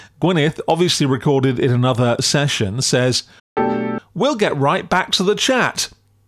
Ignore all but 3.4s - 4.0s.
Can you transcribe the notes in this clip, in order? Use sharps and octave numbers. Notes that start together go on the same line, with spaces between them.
B2 F#3 A3 D4 G4 A4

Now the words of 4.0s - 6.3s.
We'll get right back to the chat.